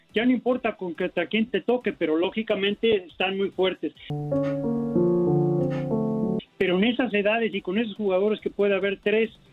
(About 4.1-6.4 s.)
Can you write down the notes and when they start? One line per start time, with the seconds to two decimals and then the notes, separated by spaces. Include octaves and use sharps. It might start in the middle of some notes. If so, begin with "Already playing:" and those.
Already playing: D3
4.31 C#4
4.63 A#3
4.95 F3
5.27 D3
5.58 C4
5.91 A3
6.23 F#3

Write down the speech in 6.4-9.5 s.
Pero en esas edades y con esos jugadores que puede haber tres